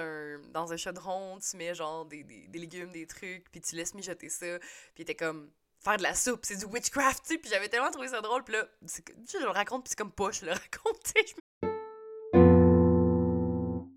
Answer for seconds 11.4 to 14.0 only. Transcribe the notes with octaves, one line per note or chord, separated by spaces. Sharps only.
A4
F2 A2 B3 F4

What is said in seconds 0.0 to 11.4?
un, dans un chaudron, tu mets genre des, des, des légumes, des trucs, puis tu laisses mijoter ça. Puis était comme faire de la soupe, c'est du witchcraft, tu sais, puis j'avais tellement trouvé ça drôle, puis là, je le raconte, puis c'est comme pas, je le raconte, je